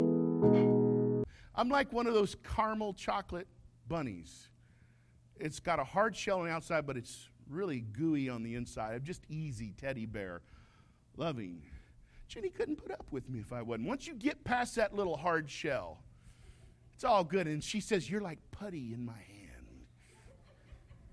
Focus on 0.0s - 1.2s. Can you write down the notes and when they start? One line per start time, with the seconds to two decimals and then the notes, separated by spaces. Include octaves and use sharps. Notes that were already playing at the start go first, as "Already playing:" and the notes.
Already playing: E3 G#3 B3 E4 A4
0.42 B2 G#3 D#4